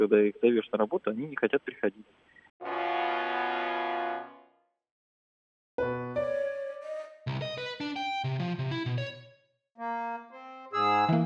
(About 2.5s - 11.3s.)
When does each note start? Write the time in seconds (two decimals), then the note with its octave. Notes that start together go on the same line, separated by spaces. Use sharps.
2.63 F#2 B2 B3 C#4 F4
5.78 B2 B4
6.16 C#5 D5
6.83 D#5
7.27 C2
7.42 D#5
7.58 B4
7.80 D4
7.96 G5
8.24 C3
8.39 F3
8.59 C3
8.71 E4
8.86 B2
8.98 C#5
9.78 A#3
10.31 C4
10.73 G#2 G#4 E6
11.09 E3 A#3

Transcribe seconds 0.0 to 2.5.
когда их зовешь на работу, они не хотят приходить.